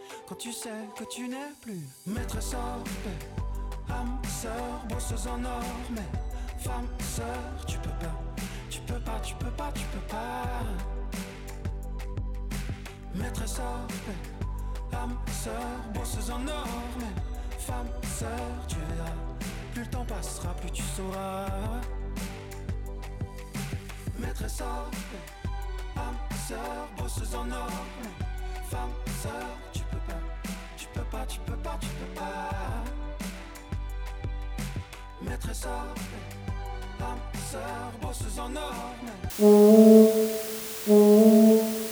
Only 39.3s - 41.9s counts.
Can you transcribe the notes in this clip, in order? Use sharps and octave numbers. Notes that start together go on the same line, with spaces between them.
G#3
A3
G#3
A3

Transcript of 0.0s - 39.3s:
quand tu sais que tu n'es plus maîtresse paix, âme, sœur, bosseuse en or, mais femme, sœur, tu peux pas, tu peux pas, tu peux pas, tu peux pas. Maîtresse paix, âme, sœur, bosseuse en or, mais femme, sœur, tu verras. Plus le temps passera, plus tu sauras. Maîtresse paix, âme, sœur, bosseuse en or, femme, sœur, tu peux pas, tu peux pas, tu peux pas, tu peux pas. Maîtresse paix, âme, sœur, bosseuse en or,